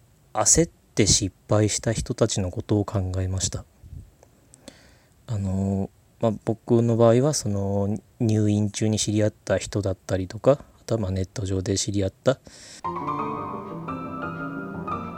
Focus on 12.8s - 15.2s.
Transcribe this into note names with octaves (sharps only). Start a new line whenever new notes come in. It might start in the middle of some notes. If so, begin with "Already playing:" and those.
F3 A#5 C6
B5 C#6
D3
C6 D6
A3 C#6 D#6
G2
G#3
E3
C4 D6 E6
G2
E3 D#6 F6
C#3
G3
F2
D#6
A#3 D6 E6